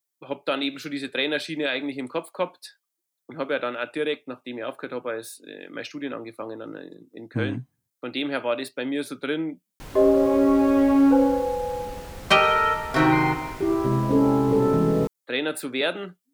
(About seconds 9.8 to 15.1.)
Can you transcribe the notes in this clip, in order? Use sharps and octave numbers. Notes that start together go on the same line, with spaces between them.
C#4 G4 C5 D#5
B4 C5 G#5
G4 A4 A#4 D#5 G5
C3 D#3 F#3 C4 F#4 E5
C6
E4 G4
C3 G#3
C4 C#4 A4
B2 G3 A4
E3 G#3